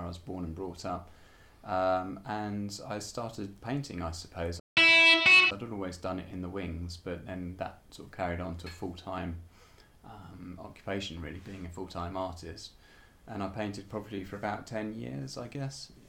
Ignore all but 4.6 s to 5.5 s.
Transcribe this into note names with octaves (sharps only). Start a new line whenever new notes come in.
E4
F#4